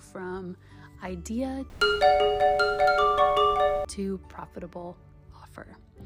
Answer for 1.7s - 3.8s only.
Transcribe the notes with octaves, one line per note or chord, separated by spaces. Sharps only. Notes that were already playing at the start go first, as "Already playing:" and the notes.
G#4 F6
D5 F#5
G#4
D5 F#5
G#4 F6
D5 F#5
F6
G#4 D6
D5 F#5 C#6
G#4 D6
D5 F#5